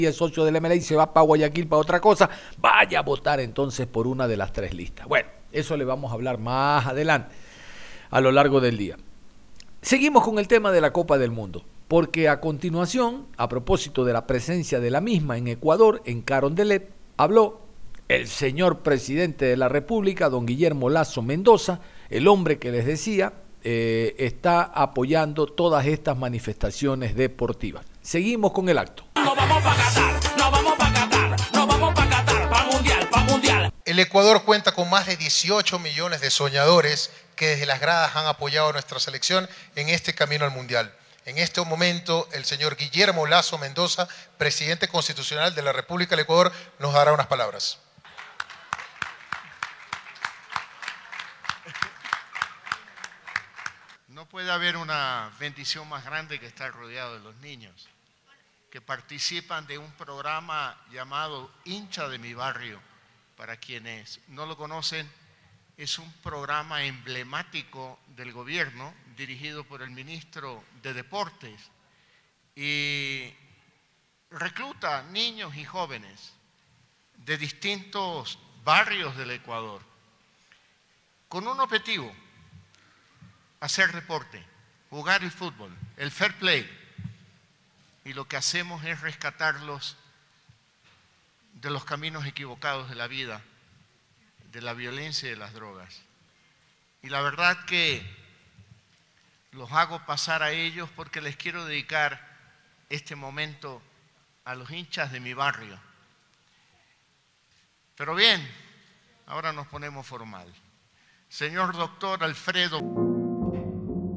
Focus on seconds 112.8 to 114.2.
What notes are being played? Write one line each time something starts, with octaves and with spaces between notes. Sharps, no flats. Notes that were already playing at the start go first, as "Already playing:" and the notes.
Already playing: A#2 F3 G#3 B3 F4
A#2 F3 G#3 B3 F4
G#1 F#2 F3 G#3
G#1 F#2 F3 G#3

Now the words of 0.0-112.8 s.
y es socio del MLE y se va para Guayaquil para otra cosa, vaya a votar entonces por una de las tres listas. Bueno, eso le vamos a hablar más adelante a lo largo del día. Seguimos con el tema de la Copa del Mundo, porque a continuación, a propósito de la presencia de la misma en Ecuador, en Carondelet, habló el señor presidente de la República, don Guillermo Lazo Mendoza, el hombre que les decía, eh, está apoyando todas estas manifestaciones deportivas. Seguimos con el acto. No vamos para Qatar, no vamos para Qatar, no vamos para Qatar, para Mundial, para Mundial. El Ecuador cuenta con más de 18 millones de soñadores que desde las gradas han apoyado a nuestra selección en este camino al Mundial. En este momento, el señor Guillermo Lazo Mendoza, presidente constitucional de la República del Ecuador, nos dará unas palabras. No puede haber una bendición más grande que estar rodeado de los niños, que participan de un programa llamado Hincha de mi barrio. Para quienes no lo conocen, es un programa emblemático del gobierno dirigido por el ministro de Deportes y recluta niños y jóvenes de distintos barrios del Ecuador con un objetivo, hacer deporte, jugar el fútbol, el fair play. Y lo que hacemos es rescatarlos de los caminos equivocados de la vida de la violencia y de las drogas. Y la verdad que los hago pasar a ellos porque les quiero dedicar este momento a los hinchas de mi barrio. Pero bien, ahora nos ponemos formal. Señor doctor Alfredo